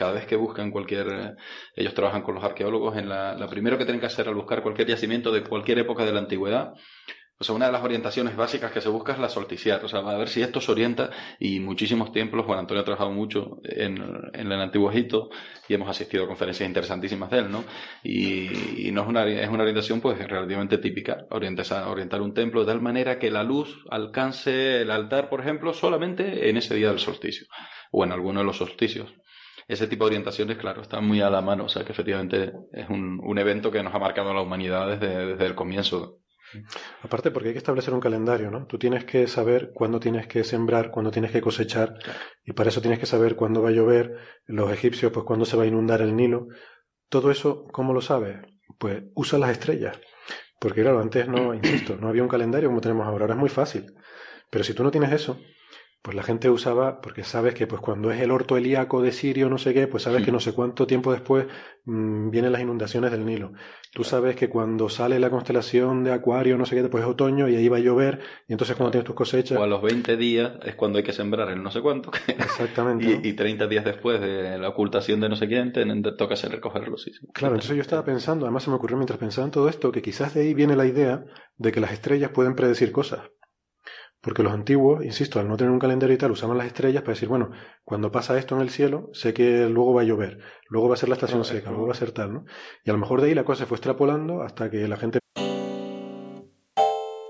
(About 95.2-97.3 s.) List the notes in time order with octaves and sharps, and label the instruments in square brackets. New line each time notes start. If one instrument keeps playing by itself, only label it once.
[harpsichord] C#3 G3 B3
[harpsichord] A4 C5 [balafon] D#5 F5 G5